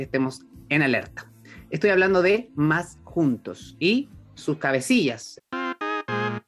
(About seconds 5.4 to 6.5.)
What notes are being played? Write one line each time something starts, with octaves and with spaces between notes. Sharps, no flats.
C4 F4
D#4 G#4
A#2 G#3 G#4 C5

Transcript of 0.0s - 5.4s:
estemos en alerta. Estoy hablando de Más Juntos y sus cabecillas,